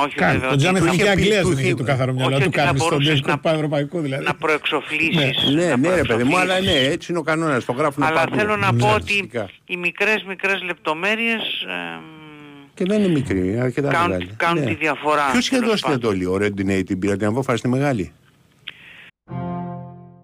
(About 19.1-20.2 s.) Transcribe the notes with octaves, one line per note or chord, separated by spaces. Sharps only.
F2 C3 F3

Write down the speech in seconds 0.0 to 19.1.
Όχι Κάνει. βέβαια Το ότι Τζάμι του είχε Χαμπιά πει- Αγγλίας του δεν είχε είχε- το καθαρό μυαλό όχι του ότι θα κάνει στον μπορούσες τελικό να- πανευρωπαϊκό δηλαδή. να προεξοφλήσεις. Ναι, να ναι ρε παιδί μου, αλλά προεξοφλήσεις. ναι, έτσι είναι ο κανόνας. Το γράφουν Αλλά παντού. θέλω να Ναι, πω ότι φυσικά. οι μικρές μικρές λεπτομέρειες εμ, Και δεν είναι μικρή, είναι αρκετά κάνουν, μεγάλη. κάνουν Ναι. τη διαφορά. Ποιος είχε τέλος δώσει την πάντων. εντολή, ο Ροντινέι την πήρα την απόφαση τη μεγάλη;